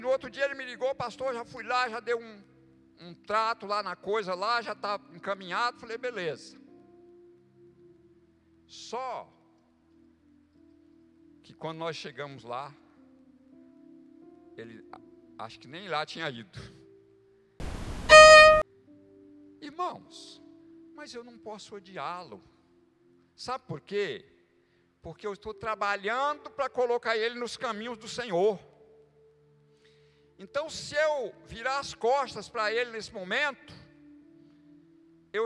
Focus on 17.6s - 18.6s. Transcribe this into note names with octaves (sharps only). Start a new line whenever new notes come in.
D#5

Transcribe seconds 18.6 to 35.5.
Irmãos, mas eu não posso odiá-lo. Sabe por quê? Porque eu estou trabalhando para colocar ele nos caminhos do Senhor. Então, se eu virar as costas para ele nesse momento, eu